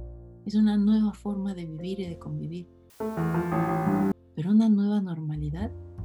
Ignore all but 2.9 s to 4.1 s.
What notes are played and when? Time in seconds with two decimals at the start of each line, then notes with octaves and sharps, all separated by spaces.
3.00 A3
3.17 E2
3.34 F3
3.52 A1
3.69 A1
3.86 G2